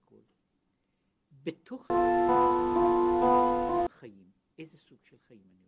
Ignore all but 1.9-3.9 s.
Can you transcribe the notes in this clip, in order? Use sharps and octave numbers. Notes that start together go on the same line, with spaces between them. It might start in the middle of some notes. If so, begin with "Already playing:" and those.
Already playing: B3 F4 A4
B3
F4
B3
F4